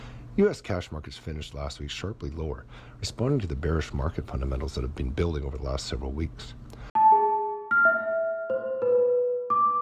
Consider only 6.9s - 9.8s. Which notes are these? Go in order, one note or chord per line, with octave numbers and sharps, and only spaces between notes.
A5
G#4
F6
E5
C5
B4
D6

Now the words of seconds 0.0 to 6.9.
U.S. cash markets finished last week sharply lower, responding to the bearish market fundamentals that have been building over the last several weeks.